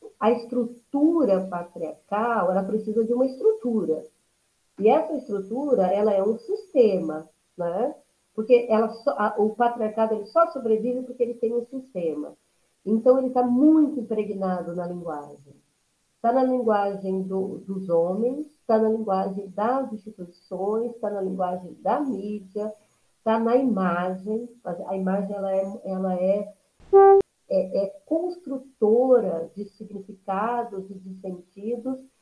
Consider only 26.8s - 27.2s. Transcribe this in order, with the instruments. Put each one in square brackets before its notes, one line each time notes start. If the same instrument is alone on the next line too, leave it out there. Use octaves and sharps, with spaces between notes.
[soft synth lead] G4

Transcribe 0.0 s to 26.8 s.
a estrutura patriarcal, ela precisa de uma estrutura. E essa estrutura, ela é um sistema, né? Porque ela só, a, o patriarcado ele só sobrevive porque ele tem um sistema. Então, ele está muito impregnado na linguagem. Está na linguagem do, dos homens, está na linguagem das instituições, está na linguagem da mídia, está na imagem. A imagem ela é, ela é,